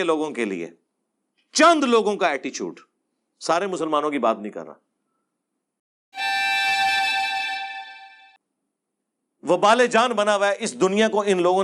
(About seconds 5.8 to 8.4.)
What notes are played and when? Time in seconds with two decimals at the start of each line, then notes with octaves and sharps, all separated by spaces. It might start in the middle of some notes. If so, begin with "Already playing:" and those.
6.15 G5 A5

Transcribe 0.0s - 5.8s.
لوگوں کے لیے، چند لوگوں کا ایٹیچیوڈ سارے مسلمانوں کی بات نہیں کر رہا۔